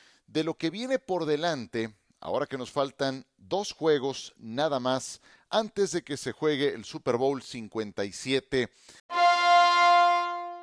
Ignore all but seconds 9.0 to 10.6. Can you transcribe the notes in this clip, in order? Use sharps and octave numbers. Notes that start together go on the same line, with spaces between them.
F4 F5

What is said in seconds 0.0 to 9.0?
de lo que viene por delante, ahora que nos faltan dos juegos nada más antes de que se juegue el Super Bowl 57